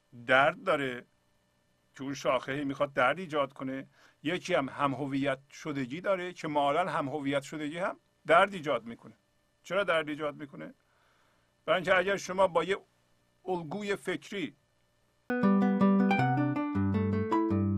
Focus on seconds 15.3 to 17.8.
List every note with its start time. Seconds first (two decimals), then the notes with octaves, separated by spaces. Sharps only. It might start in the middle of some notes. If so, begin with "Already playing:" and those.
Already playing: B3
15.43 G3
15.62 B3
15.81 G3
16.00 B3
16.11 G5
16.18 C3 F#5
16.37 D4
16.56 D4
16.75 G2
16.94 A3
17.13 A3
17.31 E4 B5
17.50 G2